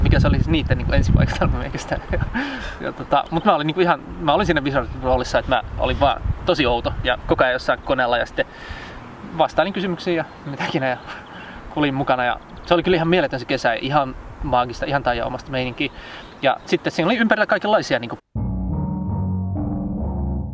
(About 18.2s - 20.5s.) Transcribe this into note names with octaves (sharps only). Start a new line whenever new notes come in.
A#1 F#2 G3
D#2 D3 F#3 G#3
F#2 C#3 F#3 A#3
D#1 B1 G#3 D4
C#2 F#2 C3 F3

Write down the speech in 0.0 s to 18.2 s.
mikä se oli niiden niin ensivaikutelma meikistä. Ja, ja tota, mutta mä olin niin ihan, mä olin siinä Wizard roolissa, että mä olin vaan tosi outo ja koko ajan jossain koneella ja sitten vastailin kysymyksiin ja mitäkin ja kulin mukana. Ja se oli kyllä ihan mieletön se kesä, ihan maagista, ihan omasta meininkiä. Ja sitten siinä oli ympärillä kaikenlaisia niin